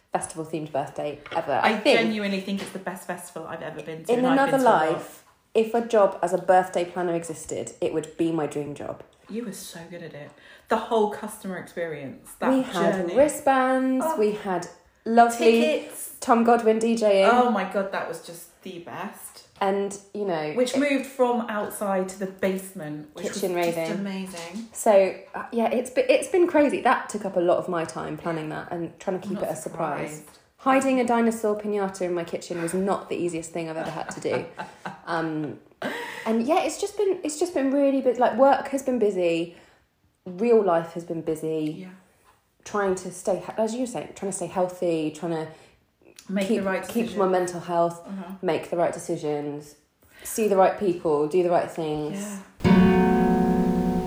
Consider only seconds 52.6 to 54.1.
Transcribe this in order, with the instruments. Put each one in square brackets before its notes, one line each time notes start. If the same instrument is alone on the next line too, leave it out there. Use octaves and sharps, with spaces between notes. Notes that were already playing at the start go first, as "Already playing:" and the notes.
[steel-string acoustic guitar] F3 F#3 A3 B3